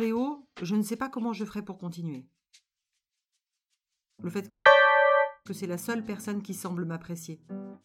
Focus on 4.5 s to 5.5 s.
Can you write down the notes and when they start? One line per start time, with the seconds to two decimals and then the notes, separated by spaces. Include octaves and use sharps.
4.66 C#5 D5 A5 D6 G6 B6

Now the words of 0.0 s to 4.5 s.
Léo, je ne sais pas comment je ferai pour continuer. Le fait